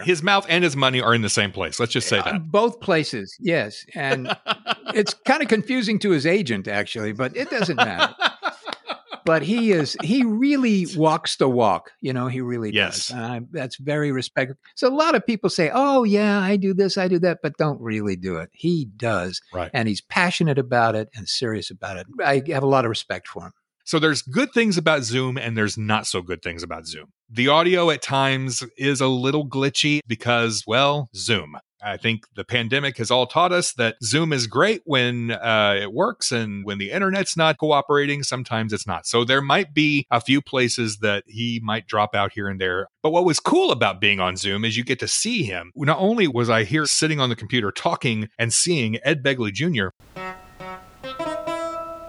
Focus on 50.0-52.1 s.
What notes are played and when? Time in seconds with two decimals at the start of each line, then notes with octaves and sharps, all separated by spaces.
50.16 F#3
50.60 F#3
51.04 C4
51.19 E4
51.26 D#4
51.47 E4